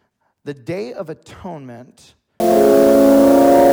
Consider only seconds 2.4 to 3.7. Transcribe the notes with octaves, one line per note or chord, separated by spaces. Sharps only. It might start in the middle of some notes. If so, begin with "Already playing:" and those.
Already playing: F3 A3
C#3
A3
C#4
A#2
A#2
F#3